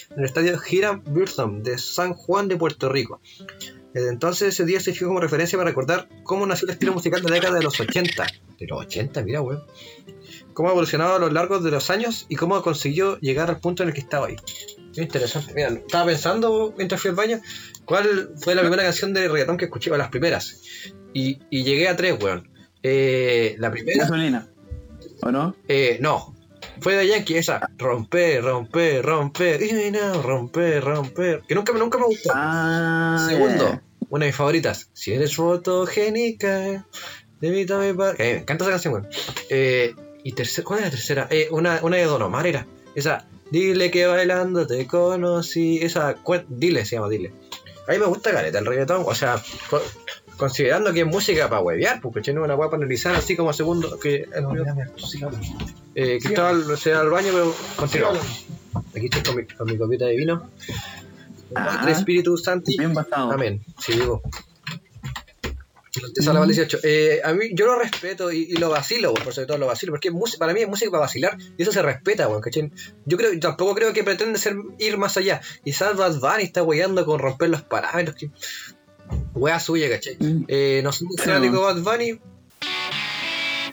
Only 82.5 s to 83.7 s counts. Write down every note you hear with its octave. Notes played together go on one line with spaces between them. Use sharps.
D4 F#4
D3 G#3
C#3 E4